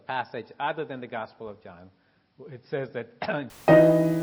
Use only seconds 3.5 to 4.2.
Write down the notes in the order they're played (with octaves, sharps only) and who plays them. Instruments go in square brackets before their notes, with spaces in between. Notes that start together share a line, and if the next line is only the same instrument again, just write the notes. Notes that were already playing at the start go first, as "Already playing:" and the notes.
[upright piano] E3 D#4 D#5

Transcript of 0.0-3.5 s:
passage other than the Gospel of John. It says that